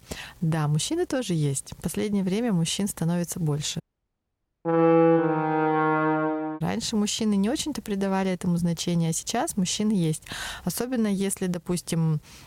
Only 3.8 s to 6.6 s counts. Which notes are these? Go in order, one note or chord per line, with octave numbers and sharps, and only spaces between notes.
E3
D#3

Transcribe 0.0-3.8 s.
Да, мужчины тоже есть. В последнее время мужчин становится больше.